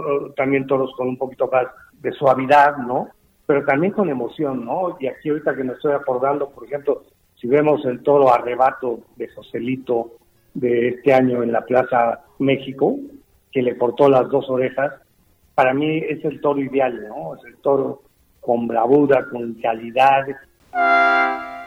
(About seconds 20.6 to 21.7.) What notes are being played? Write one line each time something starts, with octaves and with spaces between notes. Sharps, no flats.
C4 E4 G4 F5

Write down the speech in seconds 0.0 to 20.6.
también todos con un poquito más de suavidad, ¿no? Pero también con emoción, ¿no? Y aquí ahorita que me estoy acordando, por ejemplo, si vemos el toro arrebato de Joselito de este año en la Plaza México, que le cortó las dos orejas, para mí es el toro ideal, ¿no? Es el toro con bravura, con calidad,